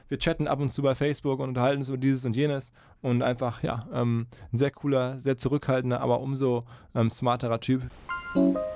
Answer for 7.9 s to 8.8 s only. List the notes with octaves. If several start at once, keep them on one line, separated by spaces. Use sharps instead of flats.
C6 F6
F#3 C#4 E4
C5 D#5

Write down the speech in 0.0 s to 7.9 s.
Wir chatten ab und zu bei Facebook und unterhalten uns über dieses und jenes und einfach, ja, ähm, ein sehr cooler, sehr zurückhaltender, aber umso ähm, smarterer Typ.